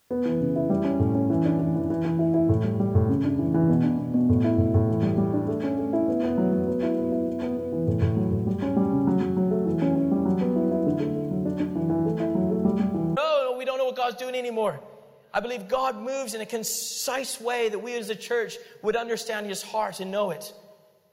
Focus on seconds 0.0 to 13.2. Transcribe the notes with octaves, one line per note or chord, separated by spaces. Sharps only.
B3
E3
C#3
E4
G3
C#4
A2
C#4
E3
D4
E3
E3
E3
E3
E4
E4
A2
G3
G3
A2
C#3
D4
E3
E3
B2
D4
B2
B2
A2
E4
A2
A2
E3
G3
G3
D4
A3
C#4
A3
E4
B3
B3
F#3
F#3
B3
E4
B3
E4
B3
B3
B3
E3
A2
A2
F#3
A2
G3
C#4
G3
C#3
F#3
F#3
F#3
A3
E3
C#4
C#4
G3
F#3
B3
E4
E4
D3
A3
A3
F#3
D4
D4
E3
E3
A3
E4
F#3
A3
G3
G3
E3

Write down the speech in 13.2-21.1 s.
Oh no, we don't know what God's doing anymore. I believe God moves in a concise way that we as a church would understand His heart and know it.